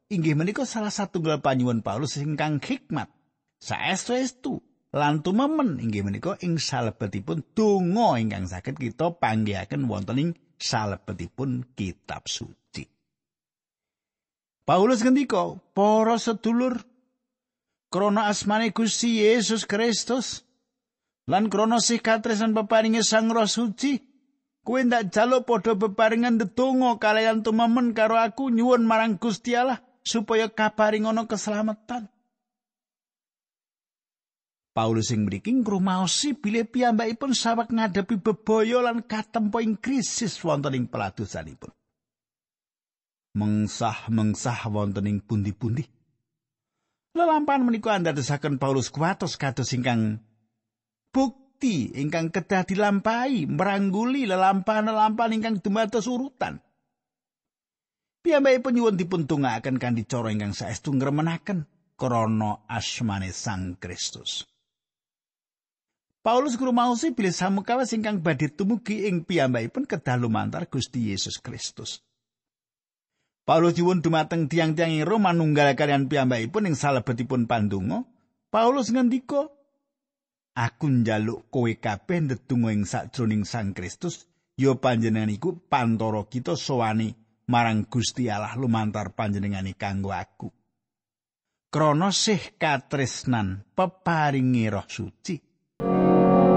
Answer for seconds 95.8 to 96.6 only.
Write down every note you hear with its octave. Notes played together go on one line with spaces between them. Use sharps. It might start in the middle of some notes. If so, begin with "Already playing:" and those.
Already playing: D2 C#3 F#3 A#3
D#4
C4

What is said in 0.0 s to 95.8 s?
Inggih menika salah satu panyuwun Paulus ingkang hikmat. Saestu-estu lan tumemen inggih menika ing salebetipun donga ingkang saged kita panggihaken wonten ing salebetipun kitab suci. Paulus ngendika, "Para sedulur, krana asmane Gusti Yesus Kristus lan krana sih katresan peparinge Sang Roh Suci, kowe ndak jaluk padha bebarengan ndedonga kalian tumemen karo aku nyuwun marang Gusti Allah supaya kaparing ana keselamatan." Paulus sing mriki ngrumaosi bilih piyambakipun sawek ngadepi bebaya lan katempo ing krisis wonten ing peladosanipun. Mengsah-mengsah wonten ing pundi-pundi. Lelampahan menika andadosaken Paulus kuatos kados ingkang bukti ingkang kedah dilampahi merangguli lelampahan-lelampahan ingkang dumados urutan. Piyambakipun nyuwun dipun tungakaken kanthi cara ingkang saestu ngremenaken krana asmane Sang Kristus. Paulus guru mausi bilih samukawa singkang badhe tumugi ing piyambakipun kedah lumantar Gusti Yesus Kristus. Paulus nyuwun dumateng tiang-tiang ing Roma nunggal kalian piyambakipun ing salebetipun pandonga. Paulus ngendika, "Aku njaluk kowe kabeh ndedonga ing sakjroning Sang Kristus, ya panjenengan iku pantoro kita sowane marang Gusti Allah lumantar panjenengani kanggo aku." Krana sih katresnan peparingi roh suci